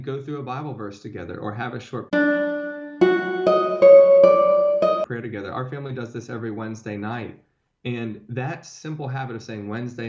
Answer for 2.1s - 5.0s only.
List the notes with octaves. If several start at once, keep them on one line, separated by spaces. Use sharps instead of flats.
D4
F#4
D#5
C#5
D5
D#5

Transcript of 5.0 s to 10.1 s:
prayer together. Our family does this every Wednesday night. And that simple habit of saying Wednesday